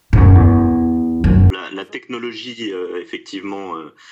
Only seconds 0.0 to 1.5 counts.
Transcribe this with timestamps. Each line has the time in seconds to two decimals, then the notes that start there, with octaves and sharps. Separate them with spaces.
0.13 G#2
0.17 F#2
0.35 E2
1.24 F#2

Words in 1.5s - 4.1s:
La, la, technologie, euh, effectivement, euh,